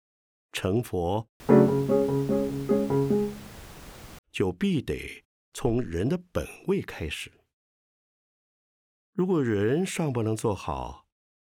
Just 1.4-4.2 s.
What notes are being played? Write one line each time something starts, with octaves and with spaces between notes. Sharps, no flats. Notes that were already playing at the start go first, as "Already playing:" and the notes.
C#3 F#3 A3 D4
C#3
G#3 C#4 G#4
C#3
G#3 C#4 G#4
C#3
G#3 C#4 G#4
C#3
G#3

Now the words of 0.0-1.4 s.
成佛。